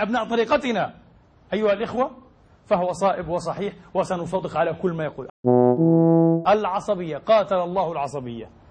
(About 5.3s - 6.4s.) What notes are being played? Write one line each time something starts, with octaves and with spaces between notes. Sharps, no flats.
B2
E3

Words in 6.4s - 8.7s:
العصبية قاتل الله العصبية.